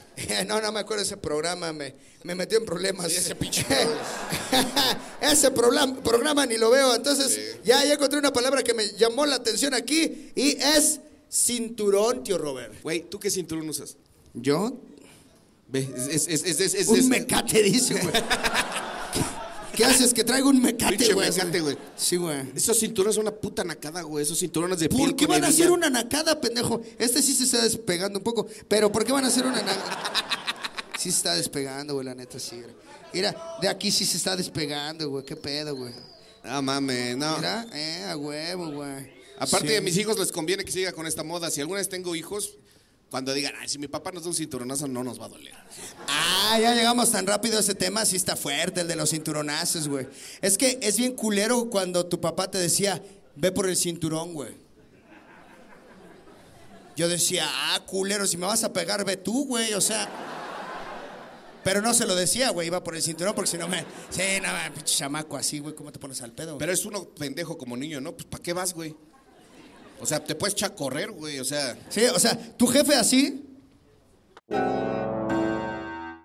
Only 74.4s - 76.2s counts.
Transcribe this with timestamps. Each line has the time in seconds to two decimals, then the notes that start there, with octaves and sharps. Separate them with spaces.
74.51 C2 A2 G#3 C4 F#4
75.29 E2